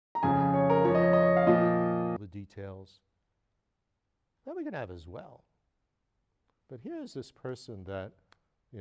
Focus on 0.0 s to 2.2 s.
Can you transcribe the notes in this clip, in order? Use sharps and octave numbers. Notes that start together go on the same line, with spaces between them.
A#5
F2 C#3 F3 G#5
C#5
A#4
F2 F3 C#5
D#5
C#5
D#5
C#5
F5
A#2 F3 D#5